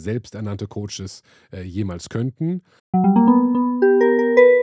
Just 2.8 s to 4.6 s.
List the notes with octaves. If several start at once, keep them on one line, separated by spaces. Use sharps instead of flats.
F#3
G3
A#3
B3
B3
G4
A#4
A#4
B4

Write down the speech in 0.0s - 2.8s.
selbsternannte Coaches äh, jemals könnten.